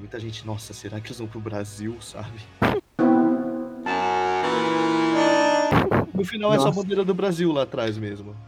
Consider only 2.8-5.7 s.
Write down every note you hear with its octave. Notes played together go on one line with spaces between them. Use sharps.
B3 C4 E4
F#2 A5
A#2 E3
D4 D#4